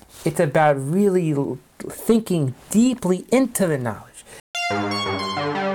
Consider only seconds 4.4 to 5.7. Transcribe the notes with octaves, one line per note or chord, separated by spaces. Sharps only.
F5
G#2
C#6
G2
C6
D3
G3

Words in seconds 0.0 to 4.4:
It's about really thinking deeply into the knowledge.